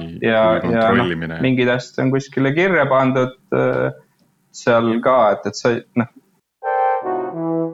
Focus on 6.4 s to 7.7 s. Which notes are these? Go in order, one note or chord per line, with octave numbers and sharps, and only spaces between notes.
A4 A#4 C5 D5 G5
A2 C3 D#4 F4 F#4
E3